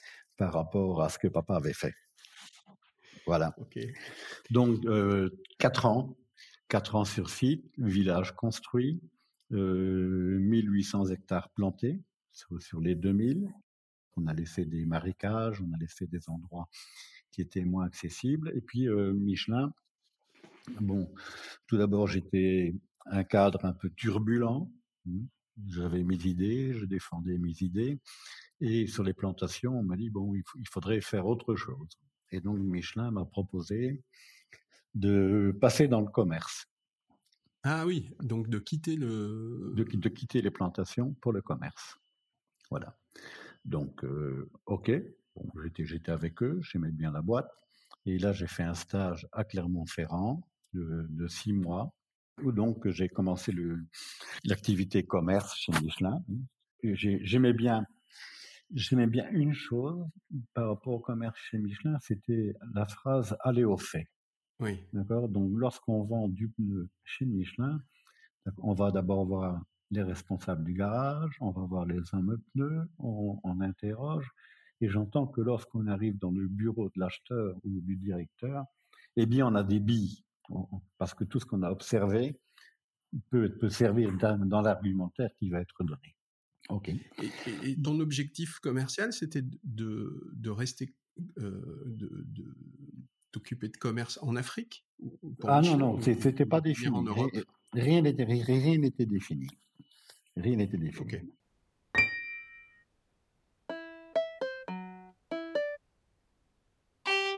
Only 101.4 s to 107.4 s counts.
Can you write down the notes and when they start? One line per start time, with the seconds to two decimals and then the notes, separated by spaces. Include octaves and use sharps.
101.95 A#6 D7
103.69 E4
104.16 E5
104.41 C5
104.68 F#3
105.31 E4
105.55 D5
107.05 G4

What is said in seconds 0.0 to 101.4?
par rapport à ce que papa avait fait. Voilà. Donc, euh, quatre ans, quatre ans sur site, village construit, euh, 1800 hectares plantés sur, sur, les 2000. On a laissé des marécages, on a laissé des endroits qui étaient moins accessibles. Et puis, euh, Michelin, bon, tout d'abord, j'étais un cadre un peu turbulent. J'avais mes idées, je défendais mes idées. Et sur les plantations, on m'a dit, bon, il faudrait faire autre chose. Et donc Michelin m'a proposé de passer dans le commerce. Ah oui, donc de quitter le... De, quitter les plantations pour le commerce. Voilà. Donc, ok, bon, j'étais avec eux, j'aimais bien la boîte. Et là, j'ai fait un stage à Clermont-Ferrand de, de, six mois, où donc j'ai commencé l'activité commerce chez Michelin. J'aimais bien, j'aimais bien une chose par rapport au commerce chez Michelin, c'était la phrase aller au fait. Oui. D'accord? Donc, lorsqu'on vend du pneu chez Michelin, on va d'abord voir les responsables du garage, on va voir les hommes pneus, on, on interroge, et j'entends que lorsqu'on arrive dans le bureau de l'acheteur ou du directeur, eh bien, on a des billes, parce que tout ce qu'on a observé peut, peut servir dans l'argumentaire qui va être donné. Ok. Et, et, ton objectif commercial, c'était de, de rester, euh, de, de t'occuper de commerce en Afrique Ah non, non, c'était pas défini. Rien n'était rien n'était défini. Rien n'était défini.